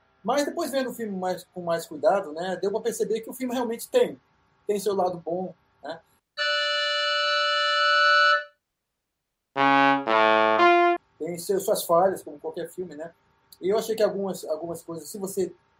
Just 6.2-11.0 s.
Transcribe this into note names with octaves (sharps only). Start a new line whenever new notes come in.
D5 E6 F#6
C#3
A2
F4